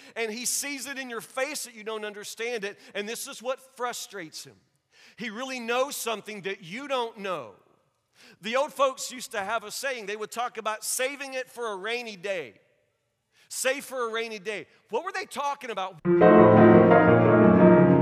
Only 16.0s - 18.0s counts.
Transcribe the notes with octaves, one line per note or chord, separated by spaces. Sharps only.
F3
A3 D#4 F#4 C5
A2
F3 C4 D#4 F#4
A#3
D#4 A#4 C#5 F5
A#2
A3 D#4
F#2
F3 A#3 D#4 A#4
C#3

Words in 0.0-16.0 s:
And he sees it in your face that you don't understand it. And this is what frustrates him. He really knows something that you don't know. The old folks used to have a saying, they would talk about saving it for a rainy day. Save for a rainy day. What were they talking about?